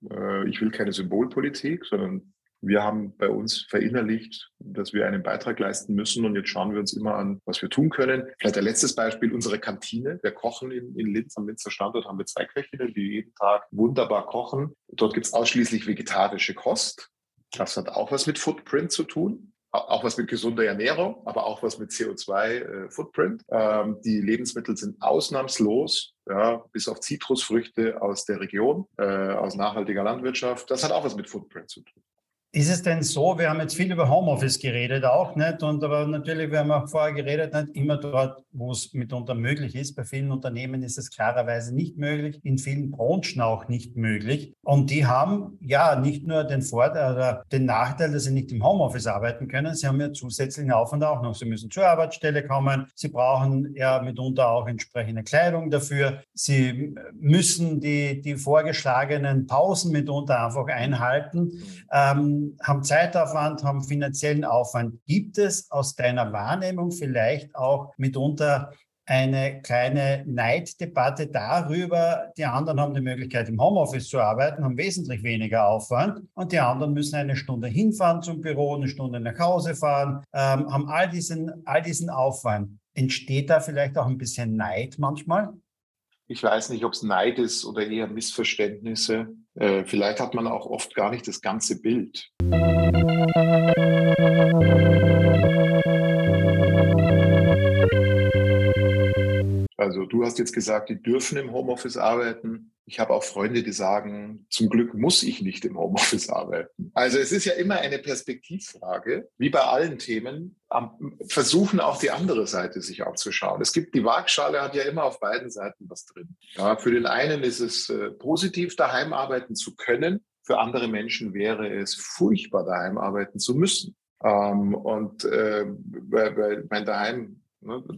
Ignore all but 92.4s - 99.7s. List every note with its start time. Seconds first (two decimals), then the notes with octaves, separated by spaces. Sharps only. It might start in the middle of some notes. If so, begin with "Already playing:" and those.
Already playing: F2
92.52 E3 E5
92.94 E3 F5
93.09 F5
93.28 F5
93.36 E3 E5
93.68 C5
93.77 E3 C#5
94.18 E3
94.60 G2 C5
95.03 E3
95.33 E5
95.43 E3 C#5
95.85 E3
96.27 G2
96.67 E3
96.98 E5
97.10 G2 C#5
97.51 G2
97.83 A#4
97.92 G2 C5
98.34 G2
98.76 G2
99.16 G2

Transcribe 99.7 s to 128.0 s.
Also du hast jetzt gesagt, die dürfen im Homeoffice arbeiten. Ich habe auch Freunde, die sagen, zum Glück muss ich nicht im Homeoffice arbeiten. Also es ist ja immer eine Perspektivfrage, wie bei allen Themen. Versuchen auch die andere Seite sich anzuschauen. Es gibt, die Waagschale hat ja immer auf beiden Seiten was drin. Ja, für den einen ist es äh, positiv, daheim arbeiten zu können. Für andere Menschen wäre es furchtbar, daheim arbeiten zu müssen. Ähm, und äh, bei, bei, mein Daheim?